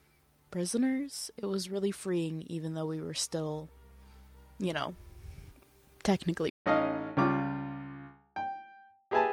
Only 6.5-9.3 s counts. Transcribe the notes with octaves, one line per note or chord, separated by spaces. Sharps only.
A1 C#4 D#4 D#5 F5 F6
C#2 C#3 G3 F4 C#5 D6
G5
G4 G#4 B4 E5 G#5 A5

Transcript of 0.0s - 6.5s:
prisoners. It was really freeing, even though we were still, you know, technically